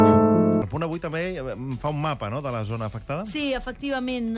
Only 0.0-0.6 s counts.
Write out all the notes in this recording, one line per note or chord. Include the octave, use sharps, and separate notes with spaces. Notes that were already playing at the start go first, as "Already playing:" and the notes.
Already playing: G#2 A3 A4
G#2
F3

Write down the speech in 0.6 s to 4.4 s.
El punt avui també eh, fa un mapa no, de la zona afectada? Sí, efectivament,